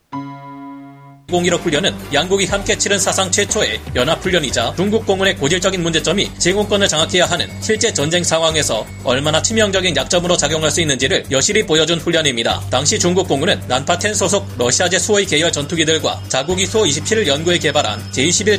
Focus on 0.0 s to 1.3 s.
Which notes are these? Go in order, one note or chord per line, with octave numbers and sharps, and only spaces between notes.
C#3 B5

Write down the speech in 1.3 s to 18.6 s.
201호 훈련은 양국이 함께 치른 사상 최초의 연합 훈련이자 중국 공군의 고질적인 문제점이 제공권을 장악해야 하는 실제 전쟁 상황에서 얼마나 치명적인 약점으로 작용할 수 있는지를 여실히 보여준 훈련입니다. 당시 중국 공군은 난파10 소속 러시아제 수호이 계열 전투기들과 자국이 수 27을 연구해 개발한 J-11